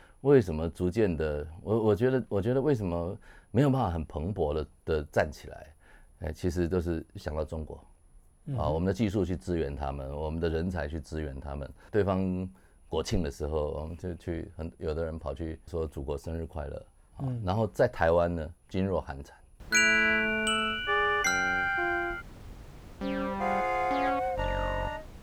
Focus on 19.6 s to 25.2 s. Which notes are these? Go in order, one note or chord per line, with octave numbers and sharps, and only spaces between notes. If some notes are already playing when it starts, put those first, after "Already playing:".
A3 E4 F#6 D7 F7
E6 F#7
G#4 D5
F#2 G5 F6 C7
F4
G3 C#4 C5
F4 G#4 C5 F5 F#5
C#4
F#1 D4 D#5 A#5